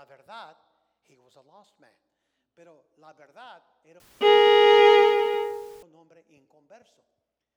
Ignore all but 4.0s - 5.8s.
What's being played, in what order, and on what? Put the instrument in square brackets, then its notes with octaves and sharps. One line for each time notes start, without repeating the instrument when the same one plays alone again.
[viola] G#4 A#4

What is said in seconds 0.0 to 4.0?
verdad, he was a lost man. Pero la verdad era